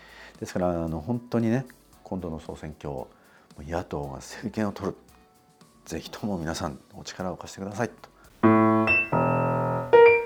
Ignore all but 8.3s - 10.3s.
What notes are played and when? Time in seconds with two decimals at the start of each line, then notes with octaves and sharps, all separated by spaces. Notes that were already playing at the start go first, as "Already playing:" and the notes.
8.43 A2
8.87 E7
9.12 E1
9.93 A#4
10.06 D7